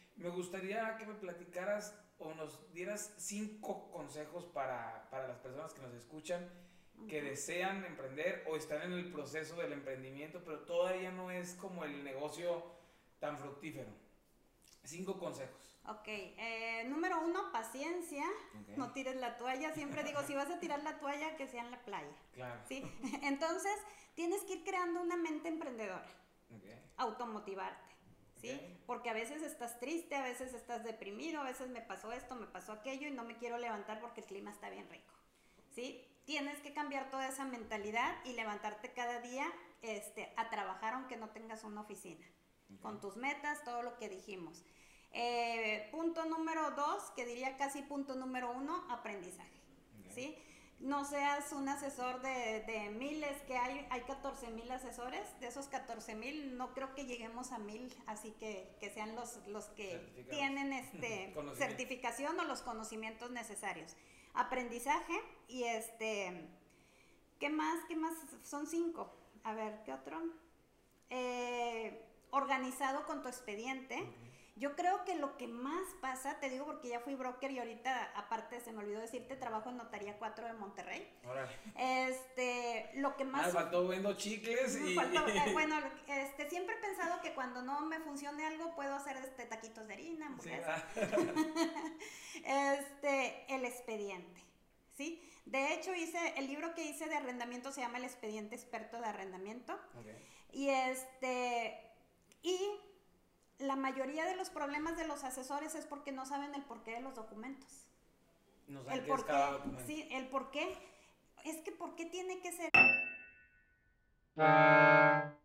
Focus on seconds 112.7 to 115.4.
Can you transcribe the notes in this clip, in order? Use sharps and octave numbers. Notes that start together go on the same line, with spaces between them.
E7
D3 D#3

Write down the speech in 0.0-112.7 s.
me gustaría que me platicaras o nos dieras cinco consejos para, las personas que nos escuchan, que desean emprender o están en el proceso del emprendimiento, pero todavía no es como el negocio tan fructífero. Cinco consejos. Ok, eh, número uno, paciencia. No tires la toalla. Siempre digo, si vas a tirar la toalla, que sea en la playa. Claro. ¿sí? Entonces, tienes que ir creando una mente emprendedora. Automotivarte. ¿Sí? Porque a veces estás triste, a veces estás deprimido, a veces me pasó esto, me pasó aquello y no me quiero levantar porque el clima está bien rico. ¿Sí? Tienes que cambiar toda esa mentalidad y levantarte cada día este, a trabajar aunque no tengas una oficina. Con tus metas, todo lo que dijimos. Eh, punto número dos, que diría casi punto número uno, aprendizaje. ¿Sí? No seas un asesor de, miles, que hay, hay 14 mil asesores, de esos 14 mil no creo que lleguemos a mil, así que, que sean los, los que tienen este certificación o los conocimientos necesarios. Aprendizaje y este, ¿qué más? ¿Qué más? Son cinco. A ver, ¿qué otro? Eh, organizado con tu expediente. Yo creo que lo que más pasa, te digo porque ya fui broker y ahorita, aparte, se me olvidó decirte, trabajo en Notaría 4 de Monterrey. Órale. Este, lo que más... Ah, faltó vendo chicles y... Faltó- eh, bueno, este, siempre he pensado que cuando no me funcione algo, puedo hacer este, taquitos de harina, Sí, hamburguesas. ah, este, el expediente, ¿sí? De hecho, hice, el libro que hice de arrendamiento se llama El expediente experto de arrendamiento. ok. Y este, y la mayoría de los problemas de los asesores es porque no saben el porqué de los documentos. No saben El qué es por cada qué, documento. sí, el por qué. Es que por qué tiene que ser